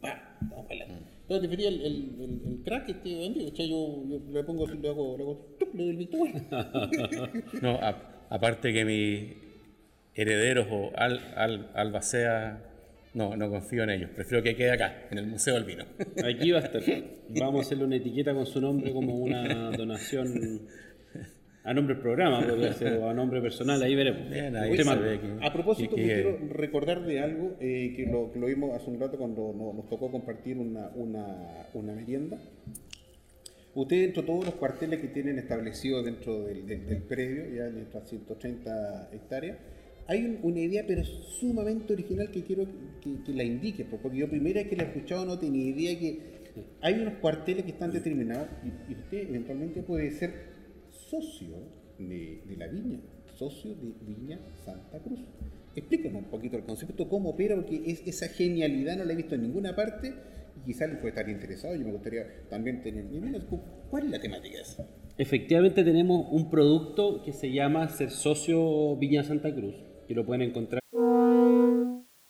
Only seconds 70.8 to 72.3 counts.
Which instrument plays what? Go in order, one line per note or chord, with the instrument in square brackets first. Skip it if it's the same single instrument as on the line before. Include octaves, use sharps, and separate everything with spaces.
[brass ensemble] B3 [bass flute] A#4